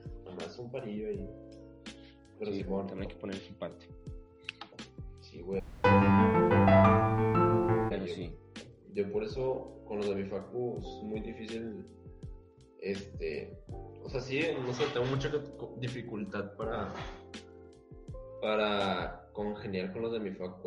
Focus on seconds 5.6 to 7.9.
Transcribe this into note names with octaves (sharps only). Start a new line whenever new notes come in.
G2 B4
G2
A3
F3 A4
G2 B4
G2 E5
A2 D6
A2
A3
F3 E6
A2
A2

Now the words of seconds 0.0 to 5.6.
Nada más un parillo y... Pero Sí, sí, bueno, también hay que poner su parte. sí, güey.